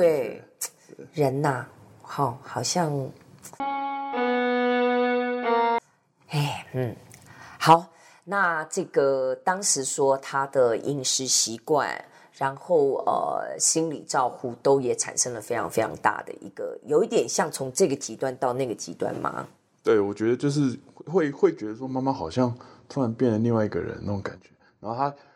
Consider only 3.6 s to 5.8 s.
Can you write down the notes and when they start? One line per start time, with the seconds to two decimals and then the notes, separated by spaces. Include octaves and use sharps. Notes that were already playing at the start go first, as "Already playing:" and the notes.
Already playing: C#4
4.14 B3
5.43 A#3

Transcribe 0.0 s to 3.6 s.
对，人呐、啊，好，好像，